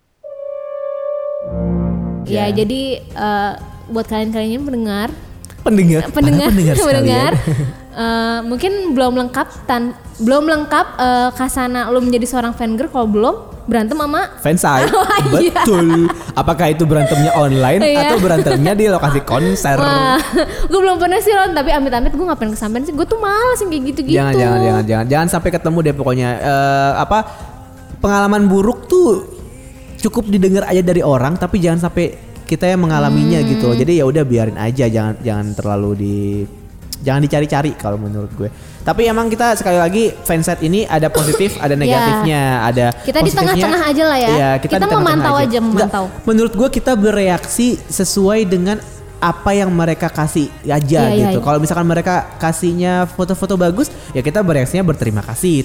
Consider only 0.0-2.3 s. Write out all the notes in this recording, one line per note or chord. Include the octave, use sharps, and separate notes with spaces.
C#5 D5
C#2 A#2 F3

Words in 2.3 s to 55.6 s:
Ya jadi eh, buat kalian-kalian ini pendengar, pendengar, pendengar, pendengar, pendengar, eh, mungkin belum lengkap tan, belum lengkap eh, kasana lo menjadi seorang fan girl kalau belum berantem sama Fansite. Oh, iya. Betul. Apakah itu berantemnya online Iya. atau berantemnya di lokasi konser? Wah, gue belum pernah sih Ron, tapi amit-amit gue ngapain kesampean sih? Gue tuh males yang kayak gitu-gitu. Jangan, jangan, jangan, jangan, jangan sampai ketemu deh pokoknya. Eh, apa pengalaman buruk tuh cukup didengar aja dari orang, tapi jangan sampai kita yang mengalaminya Hmm. gitu. Jadi ya udah biarin aja, jangan jangan terlalu di jangan dicari-cari kalau menurut gue. Tapi emang kita sekali lagi fanset ini ada positif, ada negatifnya, ada Ya. Kita di tengah-tengah aja lah ya. Iya, kita, Kita memantau aja, memantau. menurut gue kita bereaksi sesuai dengan apa yang mereka kasih aja Iya, iya, gitu. iya. Kalau misalkan mereka kasihnya foto-foto bagus, ya kita bereaksinya berterima kasih.